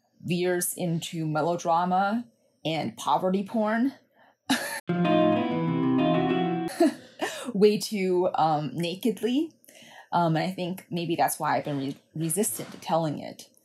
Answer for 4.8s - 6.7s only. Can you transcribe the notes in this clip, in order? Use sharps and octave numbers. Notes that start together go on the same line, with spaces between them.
F3
A2 D#4 F4
A2
D#4
B3 E4
E3
C3
C3
E2 D#4 F4
C3 E4 F#4
F3 E4 F#4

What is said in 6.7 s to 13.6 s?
way too um, nakedly. Um, and I think maybe that's why I've been re- resistant to telling it.